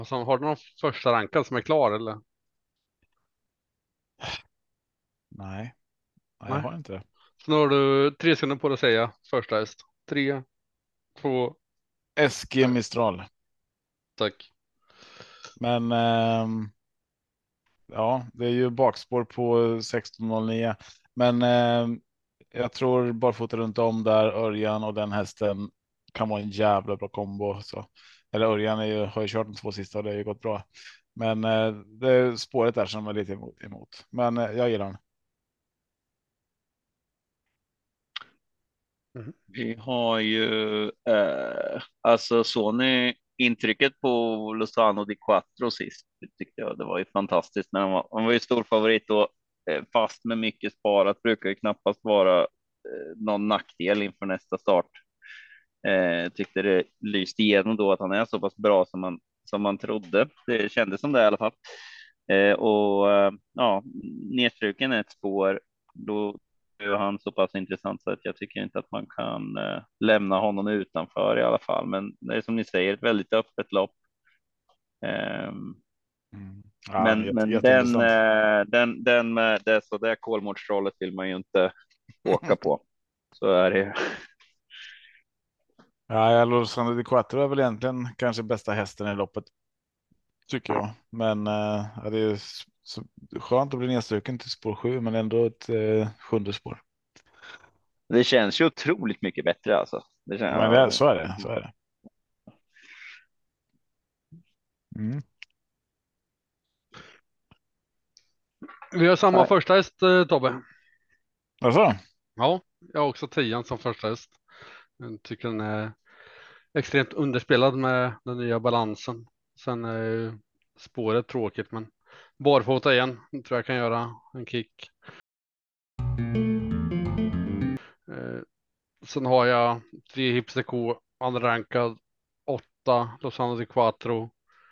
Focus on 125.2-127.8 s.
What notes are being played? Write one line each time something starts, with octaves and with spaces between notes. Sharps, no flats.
B1
A#2
A3
D1
E2
F3
G1
A3
F2
G2
C3